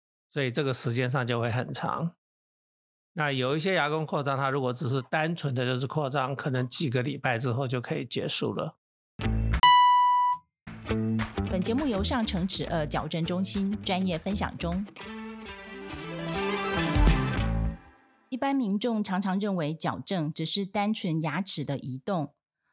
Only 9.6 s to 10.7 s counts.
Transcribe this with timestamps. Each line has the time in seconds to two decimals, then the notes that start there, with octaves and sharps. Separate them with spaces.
9.63 B5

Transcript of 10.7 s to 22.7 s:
本节目由上城齿颚矫正中心专业分享中。一般民众常常认为矫正只是单纯牙齿的移动。